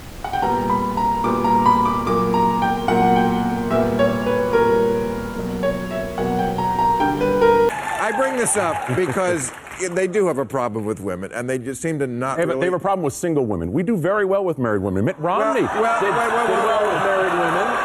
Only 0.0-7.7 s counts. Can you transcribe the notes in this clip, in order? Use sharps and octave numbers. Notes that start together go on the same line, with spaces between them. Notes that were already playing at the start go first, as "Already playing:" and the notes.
F#5
G5
A#2 G3 B3 A#5
B5
A#5
A#2 G3 B3 D6
A#5
B5
D6
A#2 F#3 A#3 D6
A#5
G5
A#2 F#3 A#3 F#5
G5
A#2 G3 B3 E5
C#5
B4
A#2 G3 B3 A#4
B2 F#3 A#3
C#5
E5
B2 F#3 A#3 F#5
G5
A#5
A#5
D3 G3 A#3 G5
B4
A#4